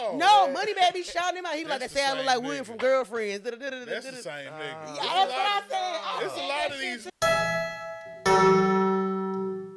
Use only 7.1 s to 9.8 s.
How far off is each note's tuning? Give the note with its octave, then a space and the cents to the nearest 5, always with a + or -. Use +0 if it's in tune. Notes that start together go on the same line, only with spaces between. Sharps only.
E5 +0 G#5 +20
G3 -45 A4 +0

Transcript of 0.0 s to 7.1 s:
no, Moneybagg be shouting him out. He be like, That's they say I look like same William from Girlfriends. That's the same nigga. Uh-huh. Yeah, It's a that's what I of- said. It's a said lot that of shit these too.